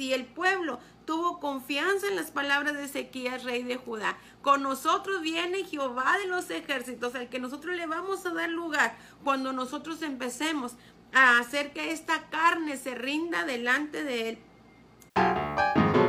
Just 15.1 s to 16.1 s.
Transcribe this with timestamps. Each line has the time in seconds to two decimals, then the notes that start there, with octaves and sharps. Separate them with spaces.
15.16 B1 F4 G4 G#5 A5
15.36 D2
15.57 D5 G5 G#5
15.75 F2 G#2 D#3
15.94 B2 F3 F#3 G#3 A4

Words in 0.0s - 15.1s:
Y el pueblo tuvo confianza en las palabras de Ezequías, rey de Judá. Con nosotros viene Jehová de los ejércitos, al que nosotros le vamos a dar lugar cuando nosotros empecemos a hacer que esta carne se rinda delante de él.